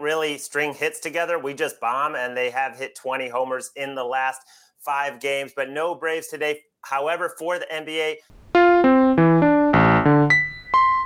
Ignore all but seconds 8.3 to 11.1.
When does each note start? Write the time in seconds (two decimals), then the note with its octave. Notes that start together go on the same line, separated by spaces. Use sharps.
8.55 F4
8.84 C4
9.18 E3
9.42 D4
9.73 A1
10.05 D3
10.30 B6
10.74 C6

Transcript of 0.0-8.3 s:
really string hits together. We just bomb, and they have hit 20 homers in the last five games, but no Braves today. However, for the NBA